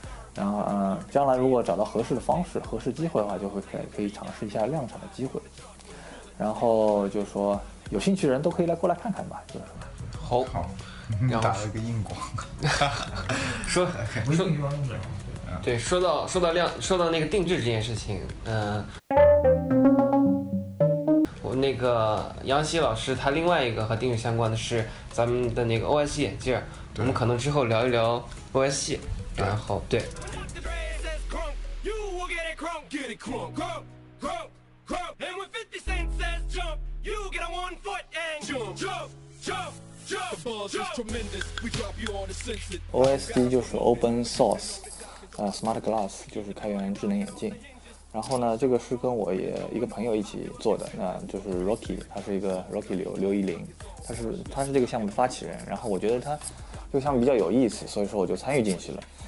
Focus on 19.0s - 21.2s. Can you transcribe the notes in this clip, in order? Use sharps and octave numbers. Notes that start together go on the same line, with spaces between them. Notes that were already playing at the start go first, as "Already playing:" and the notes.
C#4
E2 D4
E2 C4
B2 C4
C#4
B2 C#4
C#4
G2
G2
D#3 D4
D#3 D#4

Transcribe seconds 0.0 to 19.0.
然后，嗯，将来如果找到合适的方式、合适机会的话，就会可以可以尝试一下量产的机会。然后就是说，有兴趣的人都可以来过来看看吧。就是说，好，好，打了个硬广。说说，对，说到说到量，说到那个定制这件事情，嗯，